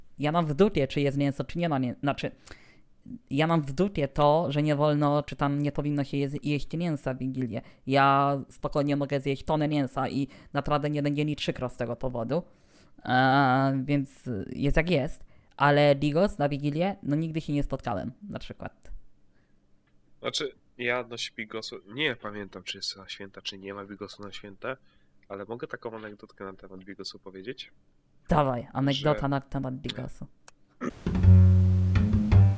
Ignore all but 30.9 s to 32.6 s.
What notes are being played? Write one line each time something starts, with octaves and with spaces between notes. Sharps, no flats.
E2
F2
F#2
G#2
G#2
G2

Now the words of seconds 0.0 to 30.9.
ja mam w dupie, czy jest mięso, czy nie ma mięsa. Znaczy, ja mam w dupie to, że nie wolno, czy tam nie powinno się jeść, mięsa w Wigilię. Ja spokojnie mogę zjeść tonę mięsa i naprawdę nie będzie mi przykro z tego powodu. Eee, więc jest jak jest. Ale Digos na Wigilię, no nigdy się nie spotkałem, na przykład. Znaczy, ja no bigosu, nie pamiętam czy jest na święta, czy nie ma bigosu na święta, ale mogę taką anegdotkę na temat bigosu powiedzieć? Dawaj, anegdota Że- na temat Bigosu.